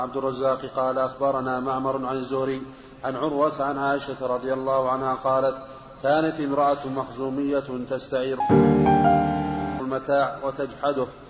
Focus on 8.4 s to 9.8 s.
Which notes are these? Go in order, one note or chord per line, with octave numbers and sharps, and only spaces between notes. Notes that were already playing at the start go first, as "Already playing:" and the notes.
Already playing: G#5
D#2 D3 G3 A#3
G5
F5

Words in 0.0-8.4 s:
عبد الرزاق قال أخبرنا معمر عن الزهري عن عروة عن عائشة رضي الله عنها قالت كانت امرأة مخزومية تستعير